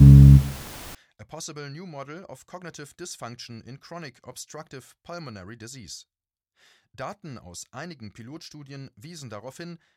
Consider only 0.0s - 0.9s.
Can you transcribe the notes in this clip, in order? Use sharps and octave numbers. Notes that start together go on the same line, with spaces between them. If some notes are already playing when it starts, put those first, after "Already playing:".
Already playing: C#2 C#3 G#3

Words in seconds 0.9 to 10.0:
A possible new model of cognitive dysfunction in chronic obstructive pulmonary disease. Daten aus einigen Pilotstudien wiesen darauf hin,